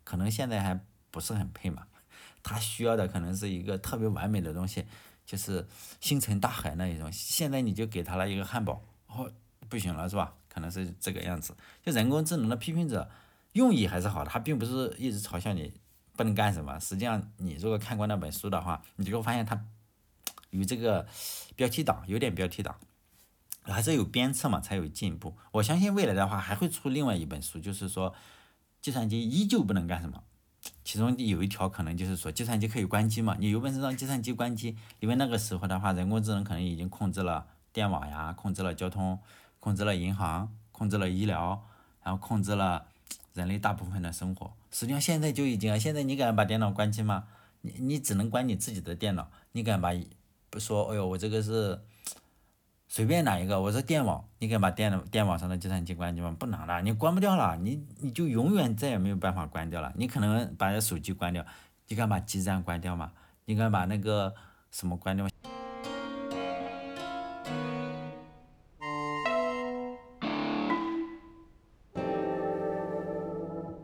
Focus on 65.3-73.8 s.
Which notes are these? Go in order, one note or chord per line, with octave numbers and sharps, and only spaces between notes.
A#3 C4
C#4 D#4 A#4
F#2 A#3 C#4
C#4
E4 F4
D#3 B3 C#5 E5 F#5
D3 A#5 C6
B3 E5
A3 D4 E4
E4
F#2 E3 F#3 C4 D#4 G4 A4 D5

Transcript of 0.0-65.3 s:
可能现在还不是很配嘛，他需要的可能是一个特别完美的东西，就是星辰大海那一种。现在你就给他了一个汉堡，哦，不行了，是吧？可能是这个样子。就人工智能的批评者用意还是好的，他并不是一直嘲笑你不能干什么。实际上，你如果看过那本书的话，你就会发现他。与这个标题党有点标题党，还是有鞭策嘛，才有进步。我相信未来的话还会出另外一本书，就是说计算机依旧不能干什么，其中有一条可能就是说，计算机可以关机嘛？你有本事让计算机关机，因为那个时候的话，人工智能可能已经控制了电网呀，控制了交通，控制了银行，控制了医疗，然后控制了人类大部分的生活。实际上现在就已经，现在你敢把电脑关机吗？你你只能关你自己的电脑，你敢把不说？哎呦，我这个是。随便哪一个，我说电网，你敢把电电网上的计算机关机吗？不能了，你关不掉了，你你就永远再也没有办法关掉了。你可能把手机关掉，你敢把基站关掉吗？你敢把那个什么关掉吗？